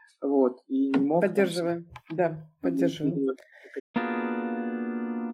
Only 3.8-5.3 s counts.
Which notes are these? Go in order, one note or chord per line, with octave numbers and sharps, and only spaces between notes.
A#3 B3 D4 F4 F#4 G#4